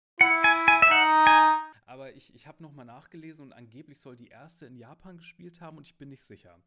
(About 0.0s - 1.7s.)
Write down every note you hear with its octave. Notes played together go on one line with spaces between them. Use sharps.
E4 F#5
G#5
G#5
E5
D#4 F#5
G#5